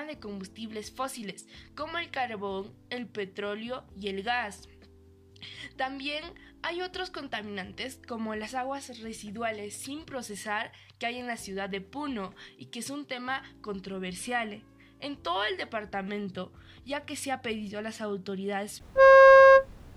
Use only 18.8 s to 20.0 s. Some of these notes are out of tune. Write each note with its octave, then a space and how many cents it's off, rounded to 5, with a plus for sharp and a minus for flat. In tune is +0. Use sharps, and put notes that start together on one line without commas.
C5 +45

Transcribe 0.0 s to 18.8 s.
de combustibles fósiles, como el carbón, el petróleo y el gas. También hay otros contaminantes como las aguas residuales sin procesar que hay en la ciudad de Puno y que es un tema controversial en todo el departamento, ya que se ha pedido a las autoridades